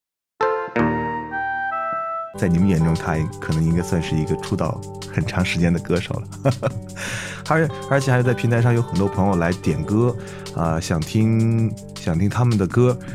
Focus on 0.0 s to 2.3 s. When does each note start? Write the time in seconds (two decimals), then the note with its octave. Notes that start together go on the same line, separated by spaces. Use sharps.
0.41 F4 A4 C5
0.76 D#2 A#2 A#5
1.32 G5
1.72 E5